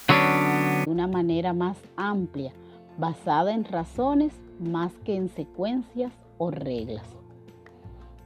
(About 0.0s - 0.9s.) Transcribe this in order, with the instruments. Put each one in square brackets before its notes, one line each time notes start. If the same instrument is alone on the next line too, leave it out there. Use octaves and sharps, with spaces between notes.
[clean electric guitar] D3 F#3 G#3 B3 C#4 D4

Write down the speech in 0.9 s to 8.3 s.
una manera más amplia, basada en razones más que en secuencias o reglas.